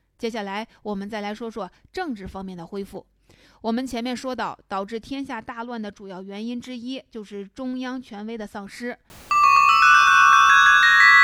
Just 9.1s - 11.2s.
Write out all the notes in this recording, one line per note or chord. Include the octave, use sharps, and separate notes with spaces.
D6
C#6
D6
E6
F#6
G6
F#6
F#6
G6
G#6
G#6
A#6
B6